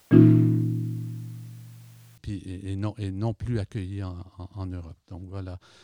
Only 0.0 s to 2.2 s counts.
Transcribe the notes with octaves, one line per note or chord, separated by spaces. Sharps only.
A#2 E3 A#3 C#4 D#4 F4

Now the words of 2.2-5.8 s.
puis, et, non, et non plus accueillis en, Europe. Donc voilà,